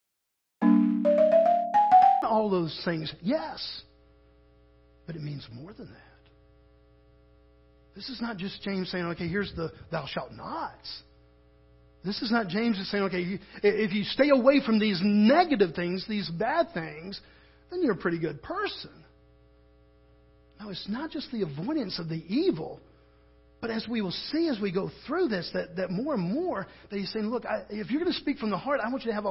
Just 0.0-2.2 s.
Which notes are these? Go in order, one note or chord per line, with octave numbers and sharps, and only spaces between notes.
G3 A#3 D4
D5
D#5
E5
F5
G#5
F#5
G5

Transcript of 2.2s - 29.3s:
all those things, yes, but it means more than that. This is not just James saying, okay, here's the thou shalt nots. This is not James saying, okay, if you stay away from these negative things, these bad things, then you're a pretty good person. No, it's not just the avoidance of the evil, but as we will see as we go through this, that, that more and more that he's saying, look, I, if you're going to speak from the heart, I want you to have a